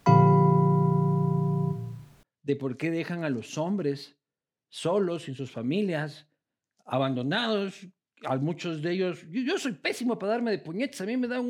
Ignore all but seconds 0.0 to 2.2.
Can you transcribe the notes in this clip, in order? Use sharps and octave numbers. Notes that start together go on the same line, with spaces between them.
A#2 D3 F3 G4 F5 B5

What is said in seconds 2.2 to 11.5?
de por qué dejan a los hombres solos, sin sus familias, abandonados. A muchos de ellos, yo, soy pésimo para darme de puñetes, a mí me dan